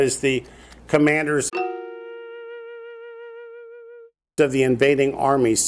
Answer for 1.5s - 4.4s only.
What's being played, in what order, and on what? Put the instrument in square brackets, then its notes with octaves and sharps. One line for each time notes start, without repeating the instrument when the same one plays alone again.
[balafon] F4 F#4 F#5 [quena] A#4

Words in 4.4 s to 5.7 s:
of the invading armies